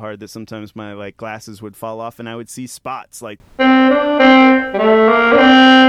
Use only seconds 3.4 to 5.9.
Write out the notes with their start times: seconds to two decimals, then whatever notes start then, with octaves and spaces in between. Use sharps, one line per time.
3.60 C4
3.90 D4
4.19 C4
4.74 G3
4.79 A3
5.09 A#3
5.33 D4
5.38 C4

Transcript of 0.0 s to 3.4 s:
hard that sometimes my like glasses would fall off and I would see spots, like